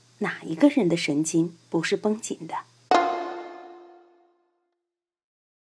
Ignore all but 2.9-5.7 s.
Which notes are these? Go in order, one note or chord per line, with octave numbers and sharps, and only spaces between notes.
F4 F#4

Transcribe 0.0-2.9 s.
哪一个人的神经不是绷紧的？